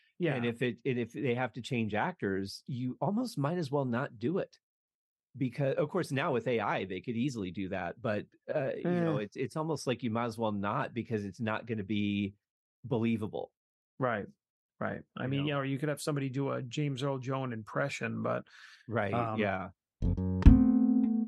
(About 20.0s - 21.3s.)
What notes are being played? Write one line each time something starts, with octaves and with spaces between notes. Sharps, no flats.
F#1 F2
F#2
A3 B3 C4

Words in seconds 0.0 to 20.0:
yeah, And if it and if they have to change actors, you almost might as well not do it. Because of course now with AI they could easily do that, but uh, you know Eh. it's it's almost like you might as well not because it's not going to be believable. right, right. I You mean, know. you know, you could have somebody do a James Earl Jones impression, but Right? Um, yeah.